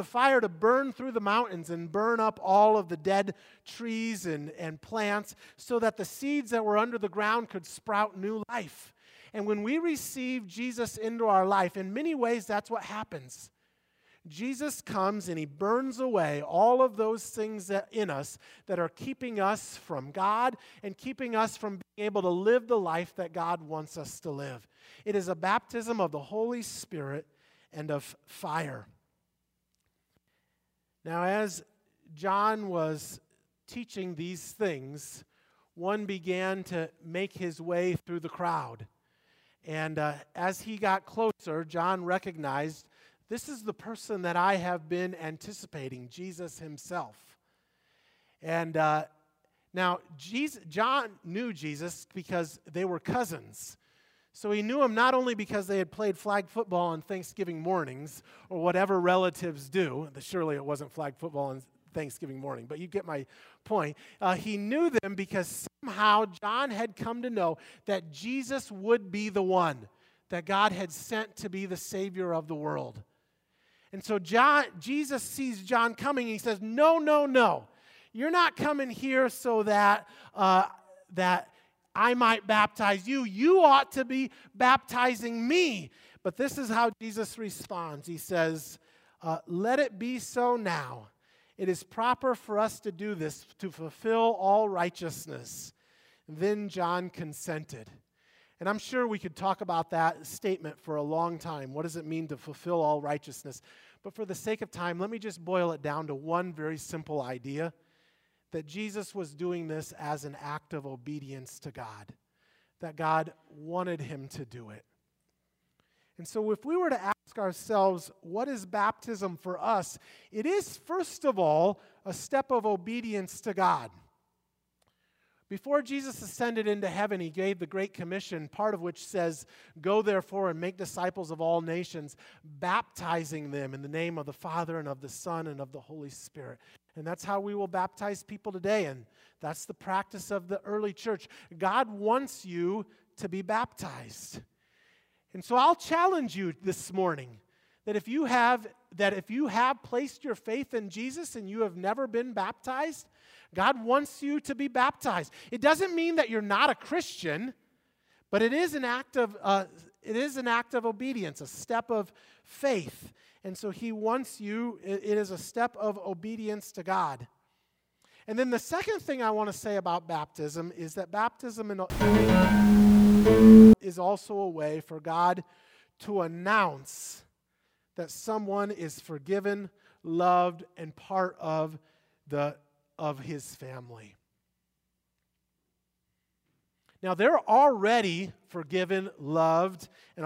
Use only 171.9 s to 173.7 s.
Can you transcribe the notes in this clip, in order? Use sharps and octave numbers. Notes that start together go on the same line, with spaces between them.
G#2 G#3
A2 A3
F#2 F#3
G#2 G#3
A2 A3